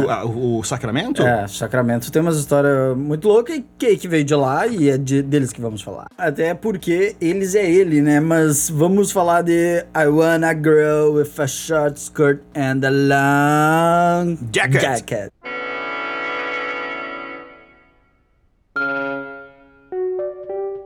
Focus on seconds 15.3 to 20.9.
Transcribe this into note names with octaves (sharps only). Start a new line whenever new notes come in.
B2 D3 E3 B3 C#4 E4
C#3 F6
F#4
D5
G4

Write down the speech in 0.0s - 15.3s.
Do- ah, o, Sacramento? É, Sacramento tem umas histórias muito loucas e Cake veio de lá e é de- deles que vamos falar. Até porque eles é ele, né? Mas vamos falar de I Wanna Girl with a Short Skirt and a Long Jacket.